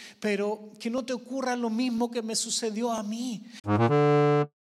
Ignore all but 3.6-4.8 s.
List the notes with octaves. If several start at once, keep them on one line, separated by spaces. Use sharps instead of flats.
G#2
A#2
D3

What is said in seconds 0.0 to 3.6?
pero que no te ocurra lo mismo que me sucedió a mí.